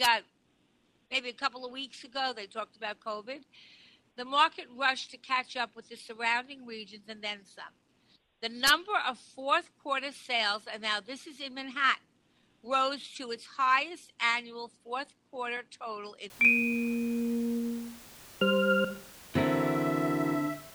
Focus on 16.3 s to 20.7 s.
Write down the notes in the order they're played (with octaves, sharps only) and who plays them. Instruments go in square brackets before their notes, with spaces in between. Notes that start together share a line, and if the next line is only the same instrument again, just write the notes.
[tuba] A#3 [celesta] D7 D#7
[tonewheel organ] G3 C5 F6
[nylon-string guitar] D3 C4 [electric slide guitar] E3 F#4 A#4 [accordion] E5